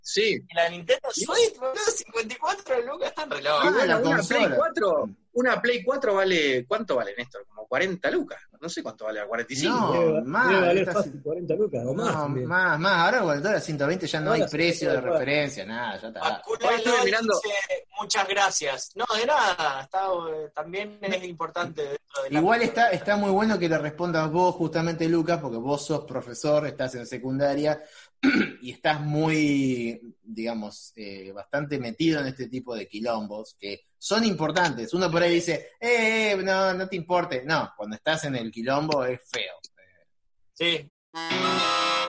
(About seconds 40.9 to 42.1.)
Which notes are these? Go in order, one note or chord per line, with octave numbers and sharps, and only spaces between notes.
E3
C3 F#3
E3 F5 E6
C5 D#5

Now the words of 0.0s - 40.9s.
Sí. La Nintendo Switch, boludo, 54 lucas, están re Y locos. Ah, la una consola. Play 4, una Play 4 vale, ¿cuánto vale Néstor? Como 40 lucas. No sé cuánto vale, 45. No, más, fácil 40 lucas o más. No, también. más, más. Ahora con el dólar 120 ya no Ahora hay precio de referencia, nada, ya está. Estuve mirando- dice, muchas gracias. No, de nada, está, también es importante dentro del Igual está, está muy bueno que le respondas vos justamente, Lucas, porque vos sos profesor, estás en secundaria y estás muy, digamos, eh, bastante metido en este tipo de quilombos que son importantes. Uno por ahí dice, eh, eh, no, no te importe. No, cuando estás en el quilombo es feo. Sí,